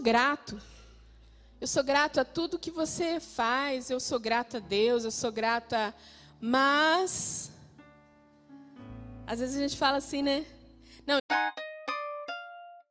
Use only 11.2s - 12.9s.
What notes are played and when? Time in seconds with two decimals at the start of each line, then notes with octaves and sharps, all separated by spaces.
11.30 D#4 F#5 G#5 C6
11.57 D#5
11.88 D5 C6 D#6
12.28 F5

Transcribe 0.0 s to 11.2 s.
grato. Eu sou grato a tudo que você faz. Eu sou grato a Deus. Eu sou grata, mas às vezes a gente fala assim, né? Não,